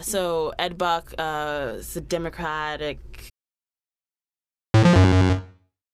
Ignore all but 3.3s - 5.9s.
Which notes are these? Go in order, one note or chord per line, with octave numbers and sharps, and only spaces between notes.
A2
F3
F#2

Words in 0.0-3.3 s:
so Ed Buck uh, is a Democratic